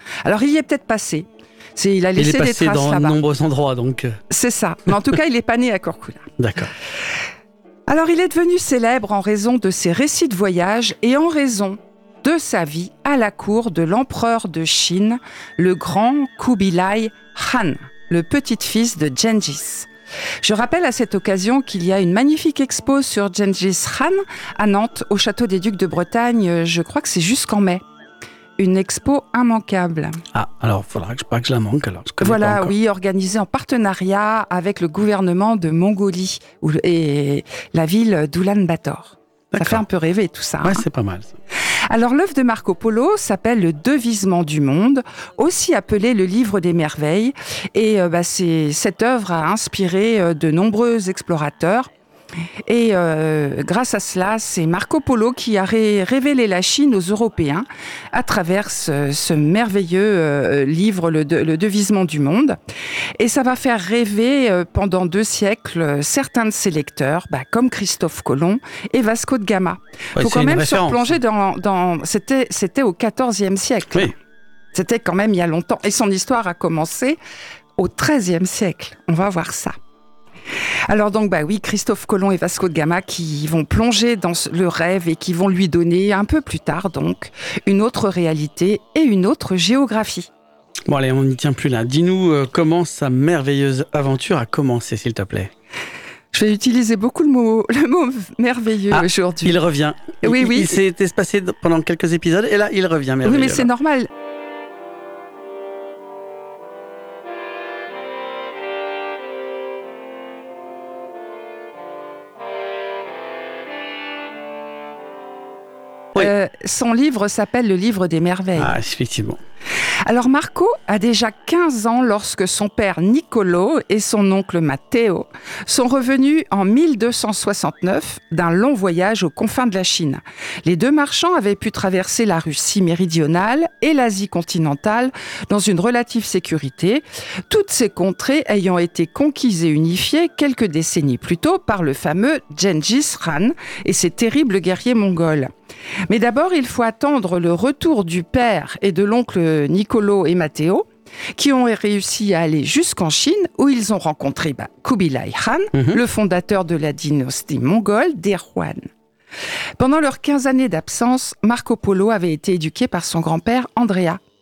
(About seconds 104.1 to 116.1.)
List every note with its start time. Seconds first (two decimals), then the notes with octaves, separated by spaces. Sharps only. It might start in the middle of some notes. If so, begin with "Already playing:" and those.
Already playing: E3 G3 A#3 D4
104.64 E3 G3 D4 F4
105.29 A2 G3 A#3 D4 G4
105.93 D3 G3 A#3
106.57 F2 E3 G3
107.22 E3 G3 A#3 F4
107.86 A#2 G3 C4
108.50 D3 G3 A#3 D4 G4
109.15 A#2 G3 C4 G4
109.78 A#2 F3 A3 C4
110.43 D2 C3 F3 C4 F4
111.08 A#2 A3 D4 F4
111.72 G2 D3 F3
112.36 C3 G3 A#3
113.00 F2 C3 E3
113.64 G2 E3 A3 D4
114.29 D3 A3 D4
114.93 F2 D3 G3 C4
115.58 G2 D3 G3 C4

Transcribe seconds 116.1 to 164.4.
Oui. Euh, son livre s'appelle Le Livre des merveilles. Ah, effectivement. Alors Marco a déjà 15 ans lorsque son père Niccolo et son oncle Matteo sont revenus en 1269 d'un long voyage aux confins de la Chine. Les deux marchands avaient pu traverser la Russie méridionale et l'Asie continentale dans une relative sécurité, toutes ces contrées ayant été conquises et unifiées quelques décennies plus tôt par le fameux Gengis Khan et ses terribles guerriers mongols. Mais d'abord, il faut attendre le retour du père et de l'oncle Nicolo et Matteo, qui ont réussi à aller jusqu'en Chine, où ils ont rencontré bah, Kubilai Khan, Mhm. le fondateur de la dynastie mongole d'Erwan. Pendant leurs 15 années d'absence, Marco Polo avait été éduqué par son grand-père Andrea